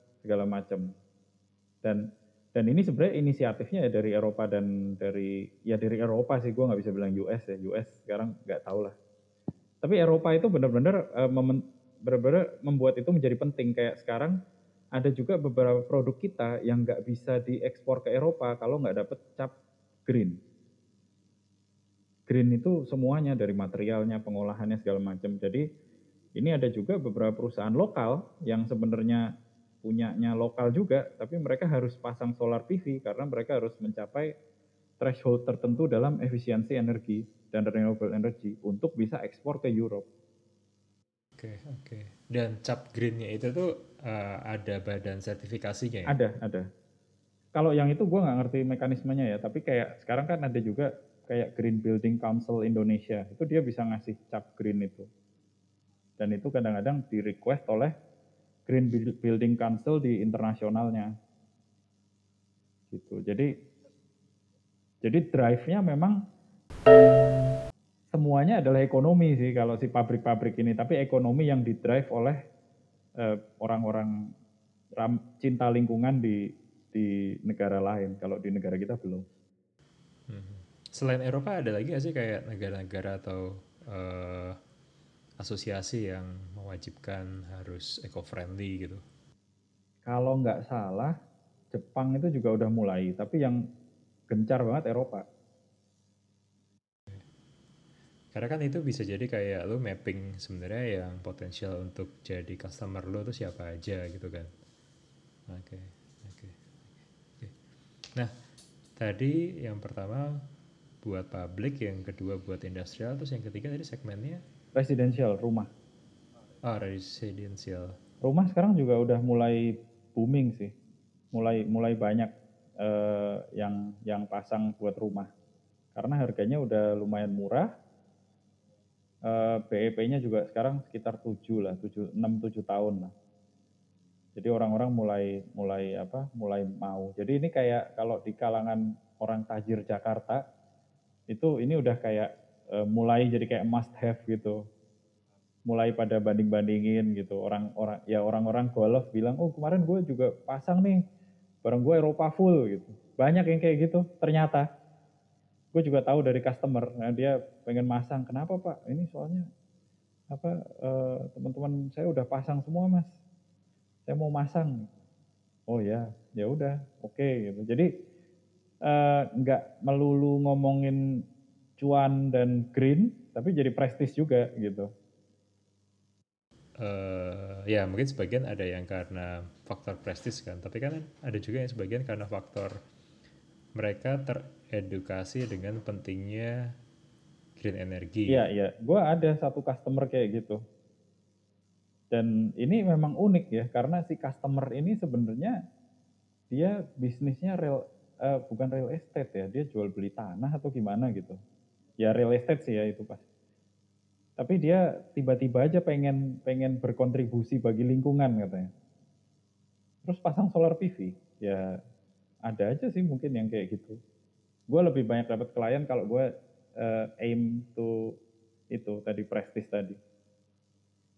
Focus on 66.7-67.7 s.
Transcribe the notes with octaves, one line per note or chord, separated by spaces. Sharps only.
C3 A4 D5 E5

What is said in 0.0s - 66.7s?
segala macam. Dan dan ini sebenarnya inisiatifnya ya dari Eropa dan dari ya dari Eropa sih gue nggak bisa bilang US ya US sekarang nggak tahu lah. Tapi Eropa itu benar-benar uh, benar-benar membuat itu menjadi penting kayak sekarang ada juga beberapa produk kita yang nggak bisa diekspor ke Eropa kalau nggak dapet cap green. Green itu semuanya dari materialnya, pengolahannya segala macam. Jadi ini ada juga beberapa perusahaan lokal yang sebenarnya punyanya lokal juga, tapi mereka harus pasang solar PV karena mereka harus mencapai threshold tertentu dalam efisiensi energi dan renewable energy untuk bisa ekspor ke Europe. Oke, okay, oke. Okay. Dan cap greennya itu tuh uh, ada badan sertifikasinya ya? Ada, ada. Kalau yang itu gue nggak ngerti mekanismenya ya, tapi kayak sekarang kan ada juga kayak Green Building Council Indonesia, itu dia bisa ngasih cap green itu. Dan itu kadang-kadang di request oleh Green Building Council di internasionalnya. Gitu. Jadi jadi drive-nya memang